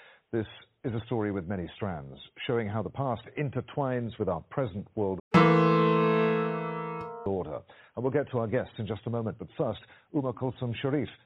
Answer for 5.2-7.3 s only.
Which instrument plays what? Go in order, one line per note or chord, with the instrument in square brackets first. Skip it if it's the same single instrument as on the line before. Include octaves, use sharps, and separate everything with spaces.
[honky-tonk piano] E3 [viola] A3 [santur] A#3 E5 C6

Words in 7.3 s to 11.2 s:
order. And we'll get to our guests in just a moment, but first, Uma Kulsum Sharif